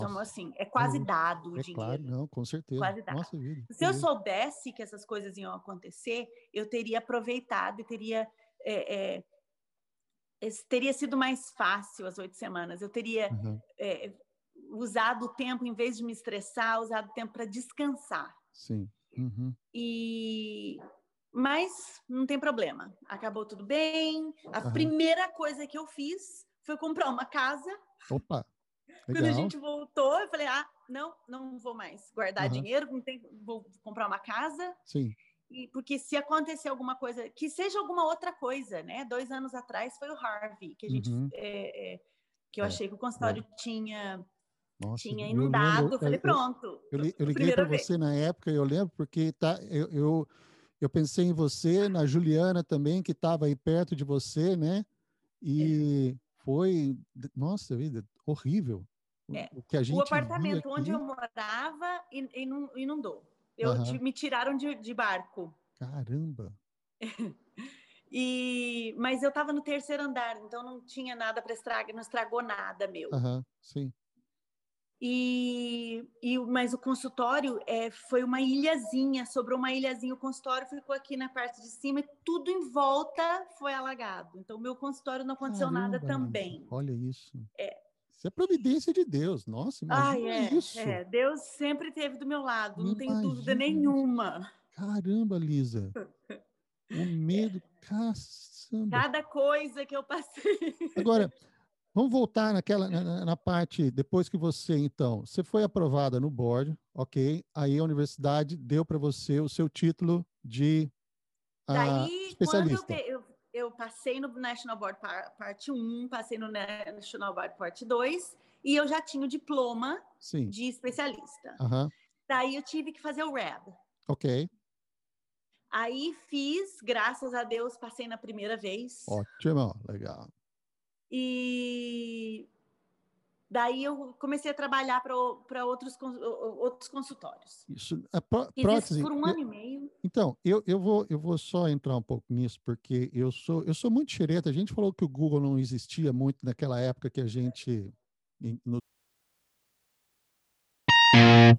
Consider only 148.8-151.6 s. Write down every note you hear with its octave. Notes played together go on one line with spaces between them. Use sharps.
A#5
A#2